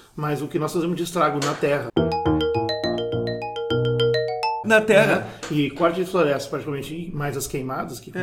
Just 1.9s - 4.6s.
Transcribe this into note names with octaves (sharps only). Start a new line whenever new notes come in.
E2 E3 A#4
G#5
D#2 D#3 A#4
A#4
A2 G#5
D#5
A#1 A#2 D#5
A#4
A#1 A#2 A#4
D#5
G#5
A#4
B1 B2 A#4
A#4
A#4
D#5
F#5
A5